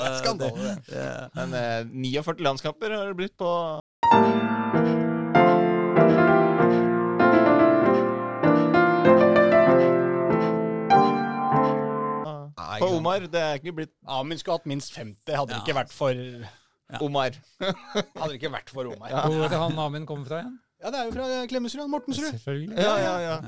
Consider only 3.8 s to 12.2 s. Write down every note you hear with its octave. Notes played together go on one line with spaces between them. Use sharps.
A#5
A2 G3 A#3 A5
E3 A#3
D3 F3 A3 C4 F5
E3 G3 A#3 E5
E4
F4
G4
A#2 F3 A#3
A#2 A3 C4 F4
E4
D4
E4
A#2 G3 C4
E3 A#3 D4
F4
A2 F3 C4 C5
D5
D5
E5
C3 F3 C4
E3 A3 C4
D3 G3 A#3 G5
D3 A3 C4